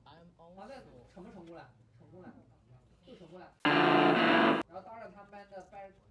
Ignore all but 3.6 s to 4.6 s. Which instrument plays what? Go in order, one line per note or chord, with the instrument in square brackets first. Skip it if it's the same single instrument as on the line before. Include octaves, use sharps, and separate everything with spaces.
[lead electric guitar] D3 F3
A#2 E3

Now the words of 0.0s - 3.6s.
好，那成不成功了？成功了，就成功了。